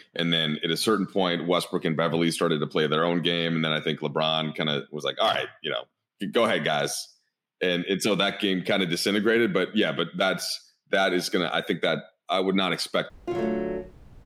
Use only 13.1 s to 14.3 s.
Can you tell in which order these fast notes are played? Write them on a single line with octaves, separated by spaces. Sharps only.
F4 D3 F#3 A3 D4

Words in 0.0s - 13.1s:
And then at a certain point, Westbrook and Beverly started to play their own game. And then I think LeBron kind of was like, all right, you know, go ahead, guys. And, and so that game kind of disintegrated. But yeah, but that's, that is going to, I think that I would not expect